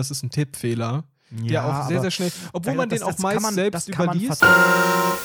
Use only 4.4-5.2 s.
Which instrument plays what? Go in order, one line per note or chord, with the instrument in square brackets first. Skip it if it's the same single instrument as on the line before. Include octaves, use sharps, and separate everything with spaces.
[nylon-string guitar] F3 F#3 [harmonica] C4 A#4 [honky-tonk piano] F6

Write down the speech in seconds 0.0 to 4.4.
das ist ein Tippfehler, der Ja, auch sehr, sehr schnell, obwohl man das, den auch das meist kann man, selbst das kann man überliest.